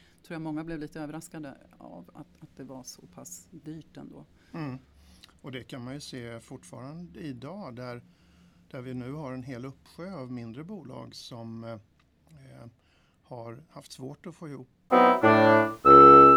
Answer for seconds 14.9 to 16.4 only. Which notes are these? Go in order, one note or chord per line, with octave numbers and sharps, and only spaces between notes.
F#3 B3 C4 D#4 E4
A2 D4
C#2 E6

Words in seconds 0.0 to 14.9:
tror jag många blev lite överraskade av att, att det var så pass dyrt ändå. Mm. Och det kan man ju se fortfarande idag där, där vi nu har en hel uppsjö av mindre bolag som eh, har haft svårt att få ihop